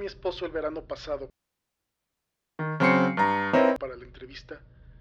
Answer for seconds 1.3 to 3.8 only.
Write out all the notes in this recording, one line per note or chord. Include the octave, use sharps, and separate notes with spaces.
D#3
C#3 F#3 C4 C6 C7 C#7
G2 A#5
C4 D#4 E4 A#4 B4 C#5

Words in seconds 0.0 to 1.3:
mi esposo el verano pasado